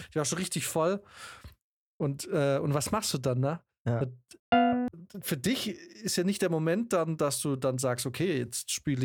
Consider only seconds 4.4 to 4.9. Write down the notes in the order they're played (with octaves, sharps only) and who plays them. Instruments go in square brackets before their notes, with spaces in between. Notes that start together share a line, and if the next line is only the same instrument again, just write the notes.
[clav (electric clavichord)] B3 F5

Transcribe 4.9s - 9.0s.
Für dich ist ja nicht der Moment dann, dass du dann sagst, okay, jetzt spiele